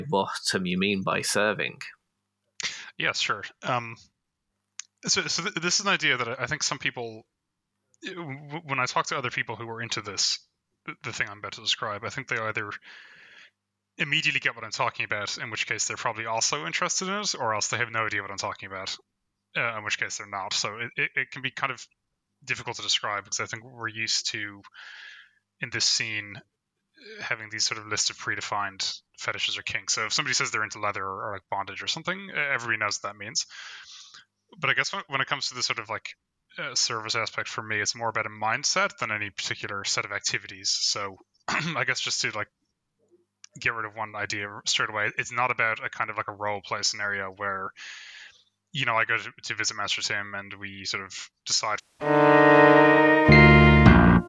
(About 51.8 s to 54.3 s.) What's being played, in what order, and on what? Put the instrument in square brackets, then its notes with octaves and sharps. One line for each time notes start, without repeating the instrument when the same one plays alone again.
[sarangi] D3 [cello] D#4 A#4
[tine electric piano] D2 C7 [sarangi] F4
[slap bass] A#1 F#2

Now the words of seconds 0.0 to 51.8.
what um, you mean by serving? Yeah, sure. Um, so, so th- this is an idea that I think some people, when I talk to other people who are into this, the thing I'm about to describe, I think they either immediately get what I'm talking about, in which case they're probably also interested in it, or else they have no idea what I'm talking about, uh, in which case they're not. So it, it, it, can be kind of difficult to describe because I think we're used to, in this scene, having these sort of lists of predefined fetishes or kinks. So if somebody says they're into leather or, or like bondage or something, everybody knows what that means. But I guess when, when it comes to the sort of like uh, service aspect for me, it's more about a mindset than any particular set of activities. So I guess just to like get rid of one idea straight away. It's not about a kind of like a role play scenario where, you know, I go to, to visit Master Tim and we sort of decide